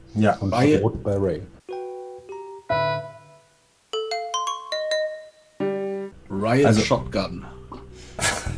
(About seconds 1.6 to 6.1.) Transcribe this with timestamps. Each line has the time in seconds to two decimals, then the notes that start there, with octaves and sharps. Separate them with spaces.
1.69 F#4 B4 G5
2.29 G4 A#5
2.70 A2 D3 B4 E5
3.93 A4
4.11 F5
4.34 C6
4.47 C#6
4.72 D#5
4.91 D#5
5.60 G3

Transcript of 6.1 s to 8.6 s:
Riot Also- Shotgun.